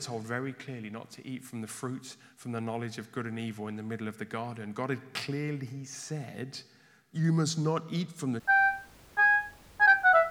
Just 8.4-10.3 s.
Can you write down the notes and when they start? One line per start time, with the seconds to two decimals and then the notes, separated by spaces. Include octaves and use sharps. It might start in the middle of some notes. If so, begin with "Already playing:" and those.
8.49 G5
9.18 G#5
9.81 G#5
9.87 G5
10.04 F#5
10.14 E5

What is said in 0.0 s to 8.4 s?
told very clearly not to eat from the fruit from the knowledge of good and evil in the middle of the garden. God had clearly said, You must not eat from the